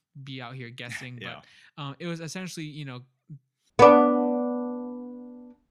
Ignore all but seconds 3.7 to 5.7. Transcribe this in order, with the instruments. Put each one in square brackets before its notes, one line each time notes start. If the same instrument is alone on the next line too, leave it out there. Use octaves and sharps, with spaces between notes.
[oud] B3 D4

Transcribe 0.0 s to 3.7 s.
be out here guessing, yeah. but um, it was essentially, you know,